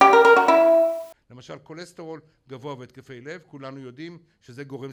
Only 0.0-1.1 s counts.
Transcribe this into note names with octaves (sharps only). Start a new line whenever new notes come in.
G4
A#4
A#4
F#4
E4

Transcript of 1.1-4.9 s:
למשל כולסטרול גבוה והתקפי לב, כולנו יודעים שזה גורם